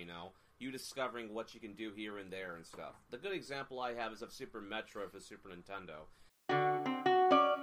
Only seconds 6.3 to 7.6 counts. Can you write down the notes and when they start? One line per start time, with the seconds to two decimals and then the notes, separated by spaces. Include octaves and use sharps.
6.49 D3 F#4
6.86 C4
7.06 F#4
7.31 C#4 D5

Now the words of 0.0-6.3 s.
You know, you discovering what you can do here and there and stuff. The good example I have is of Super Metroid for Super Nintendo.